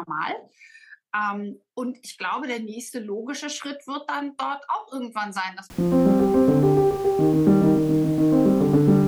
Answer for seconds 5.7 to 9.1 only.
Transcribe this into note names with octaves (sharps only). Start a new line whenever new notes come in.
F3
C4
G3
G4
C4
D3
G4
G4
G4
G4
D#3
D#3
G3
D#3
D#3
D#3
D#3
D#3
C4
G3
D3
D3
G3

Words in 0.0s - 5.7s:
normal. Ähm, und ich glaube, der nächste logische Schritt wird dann dort auch irgendwann sein, dass